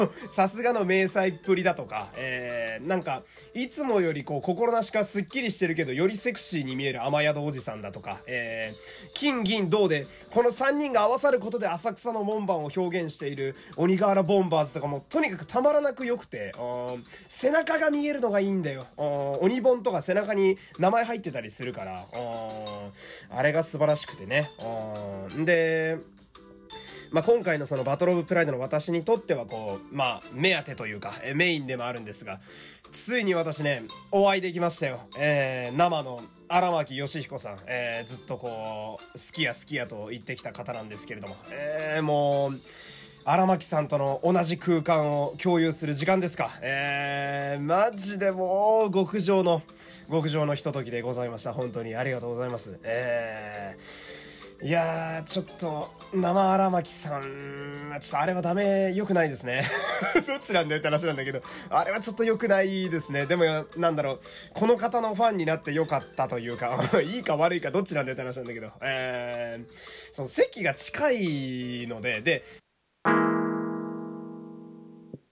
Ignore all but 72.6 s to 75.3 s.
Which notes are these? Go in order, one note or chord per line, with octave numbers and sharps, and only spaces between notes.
E3 G#3 A#3 E4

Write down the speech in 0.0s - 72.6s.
さすがの迷彩っぷりだととか、えー、なんか、いつもよりこう、心なしかスッキリしてるけど、よりセクシーに見える雨宿おじさんだとか、えー、金銀銅で、この3人が合わさることで浅草の門番を表現している鬼瓦ボンバーズとかも、とにかくたまらなく良くて、背中が見えるのがいいんだよ。鬼本とか背中に名前入ってたりするから、あれが素晴らしくてね。で、まあ、今回のそのバトルオブプライドの私にとってはこう、まあ、目当てというか、えメインでもあるんですが、ついに私ね、お会いできましたよ。えー、生の荒牧義彦さん、えー、ずっとこう、好きや好きやと言ってきた方なんですけれども、えー、もう、荒牧さんとの同じ空間を共有する時間ですか。えー、マジでもう、極上の、極上のひとときでございました。本当にありがとうございます。えー、いやー、ちょっと、生荒牧さん、ちょっとあれはダメ、良くないですね。どっちなんだよって話なんだけど、あれはちょっと良くないですね。でも、なんだろう、この方のファンになって良かったというか、 いいか悪いかどっちなんだよって話なんだけど、えー、その席が近いので、で、